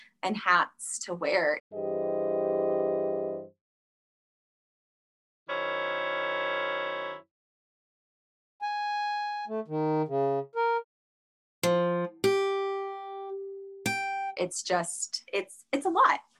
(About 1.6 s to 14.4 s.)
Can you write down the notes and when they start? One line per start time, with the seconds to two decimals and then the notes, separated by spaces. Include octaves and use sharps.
1.74 G2 E3 G4 G#4 C5 D#5
5.49 F#2 D#3 E4 C5 C#5
8.62 G#5
9.48 A3
9.68 D#3
10.08 C#3
10.55 A#4
11.63 F3
12.24 G4
13.86 G5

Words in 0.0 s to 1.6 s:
and hats to wear.